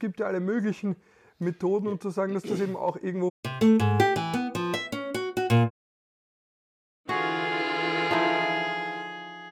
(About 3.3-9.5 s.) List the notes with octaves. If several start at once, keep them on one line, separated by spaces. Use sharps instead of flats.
C3
A3
G#2
G4
E3
B3
F3
E5
C#4
F#4
F#4
A#2
D3 E3 F4 F#4 G#4
F3 D#4 E4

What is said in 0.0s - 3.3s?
gibt ja alle möglichen Methoden, um zu sagen, dass das eben auch irgendwo